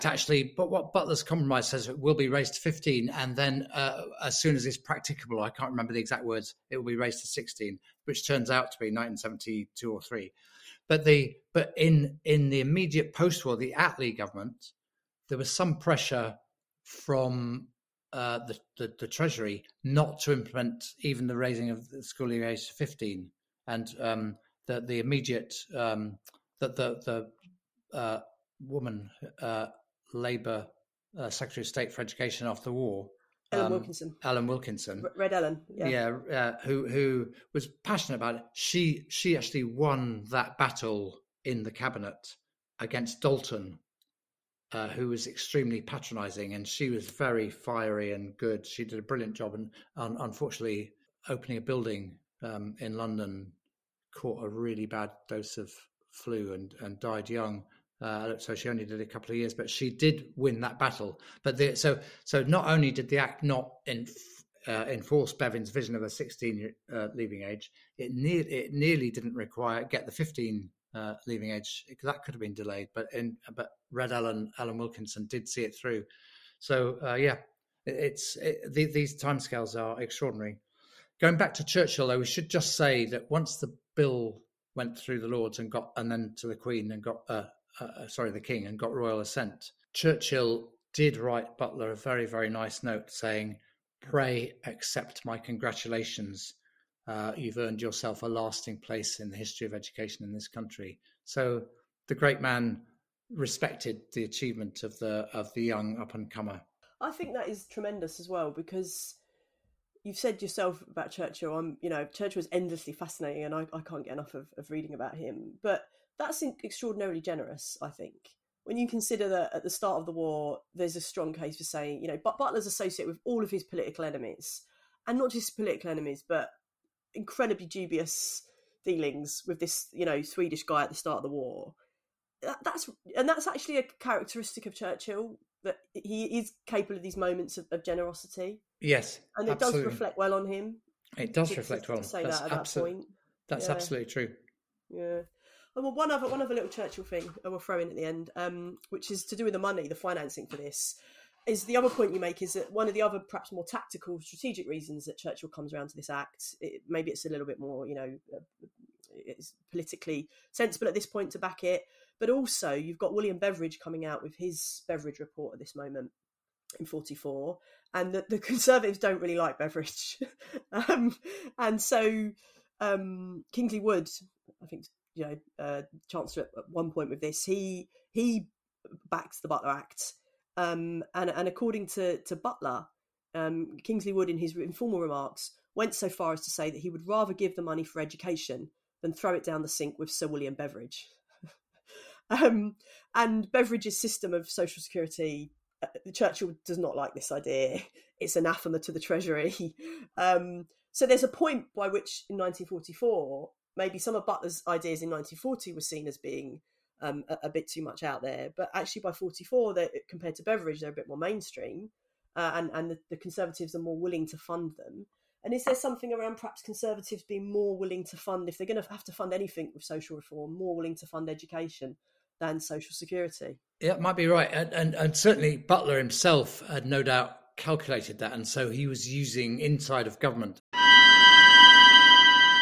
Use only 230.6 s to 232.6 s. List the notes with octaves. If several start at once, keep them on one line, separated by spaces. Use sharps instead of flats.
B5 G6